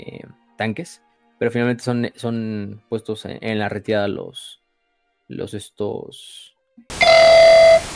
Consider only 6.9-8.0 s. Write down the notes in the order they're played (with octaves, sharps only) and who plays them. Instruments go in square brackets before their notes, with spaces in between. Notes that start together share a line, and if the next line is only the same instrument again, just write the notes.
[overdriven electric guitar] E5 F5